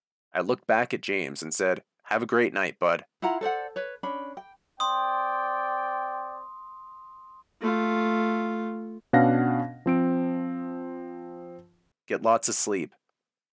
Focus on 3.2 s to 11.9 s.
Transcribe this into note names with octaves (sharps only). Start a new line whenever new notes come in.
E4 F4 F#5 A#5
A4 C5 D5 F#5
B4 C#5
C#4 D4 B5
G5
C4 D5 G5 C6 D#6
A3 F4
B2 C#4 D4 F5 F#5 A#6
F3 C4 D7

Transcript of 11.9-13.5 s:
Get lots of sleep.